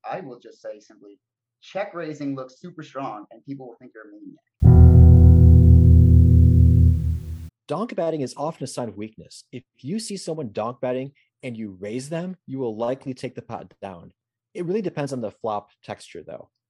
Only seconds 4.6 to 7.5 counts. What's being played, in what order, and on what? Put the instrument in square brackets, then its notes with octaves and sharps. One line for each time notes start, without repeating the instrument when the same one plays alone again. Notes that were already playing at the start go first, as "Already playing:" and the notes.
[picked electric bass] D#1 E2 B2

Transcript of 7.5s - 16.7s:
Donk betting is often a sign of weakness. If you see someone donk betting and you raise them, you will likely take the pot down. It really depends on the flop texture, though.